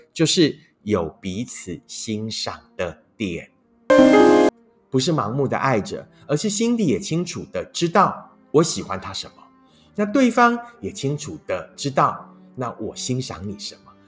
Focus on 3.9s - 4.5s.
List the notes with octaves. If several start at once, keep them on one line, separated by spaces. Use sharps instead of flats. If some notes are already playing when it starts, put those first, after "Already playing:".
Already playing: D4 C5
C4 D#4
G#4
F4
D#4